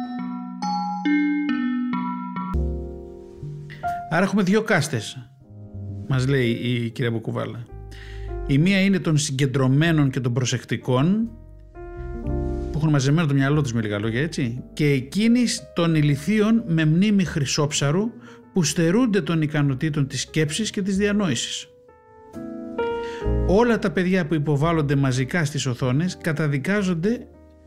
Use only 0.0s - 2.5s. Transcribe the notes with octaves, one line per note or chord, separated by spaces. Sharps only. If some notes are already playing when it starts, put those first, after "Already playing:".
Already playing: B3 F#5
F#3
F#3 G#5
D4
B3
F#3
F#3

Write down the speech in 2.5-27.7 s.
Άρα έχουμε δύο κάστες, μας λέει η κυρία Μπουκουβάλα. Η μία είναι των συγκεντρωμένων και των προσεκτικών που έχουν μαζεμένο το μυαλό τους με λίγα λόγια έτσι και εκείνης των ηλιθίων με μνήμη χρυσόψαρου που στερούνται των ικανοτήτων της σκέψης και της διανόησης. Όλα τα παιδιά που υποβάλλονται μαζικά στις οθόνες καταδικάζονται